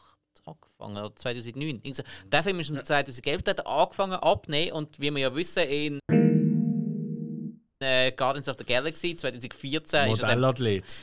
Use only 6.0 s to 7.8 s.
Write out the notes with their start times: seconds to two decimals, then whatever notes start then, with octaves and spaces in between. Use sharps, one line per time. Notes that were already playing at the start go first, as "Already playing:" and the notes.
6.09 D#3 E3 G3 G#3 A#3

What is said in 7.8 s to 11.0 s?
äh, Guardians of the Galaxy 2014 ist er dann Modellathlet.